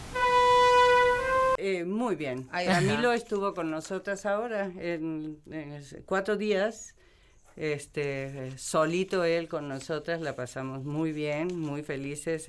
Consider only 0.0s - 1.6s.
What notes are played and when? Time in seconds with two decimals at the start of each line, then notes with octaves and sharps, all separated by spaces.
0.16 B4
1.19 C5